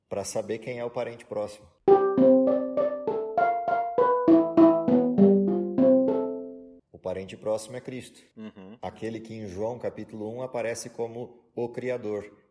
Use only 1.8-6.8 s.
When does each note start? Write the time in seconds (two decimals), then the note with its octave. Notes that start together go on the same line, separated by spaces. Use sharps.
1.88 G4
2.18 C4
2.47 D5
2.77 D5
3.07 A4
3.38 F5
3.68 F5
3.98 B4
4.28 E4
4.57 E4
4.88 B3
5.18 G3
5.48 F4
5.78 C4
6.08 A4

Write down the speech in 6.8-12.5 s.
O parente próximo é Cristo. Uhum. Aquele que em João capítulo 1 aparece como o Criador.